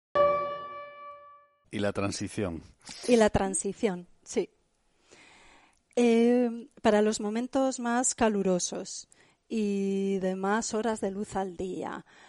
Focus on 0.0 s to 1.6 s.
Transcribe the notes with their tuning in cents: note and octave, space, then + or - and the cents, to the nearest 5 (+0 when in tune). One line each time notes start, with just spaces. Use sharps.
D5 -30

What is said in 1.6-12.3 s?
Y la transición. Y la transición, sí. Eh, para los momentos más calurosos y de más horas de luz al día,